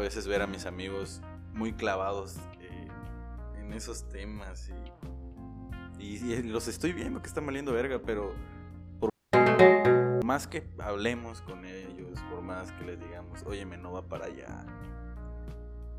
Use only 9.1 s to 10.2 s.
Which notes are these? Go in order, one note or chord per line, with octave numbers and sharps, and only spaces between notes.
B2 G#3
A3
F#3 G#3
B2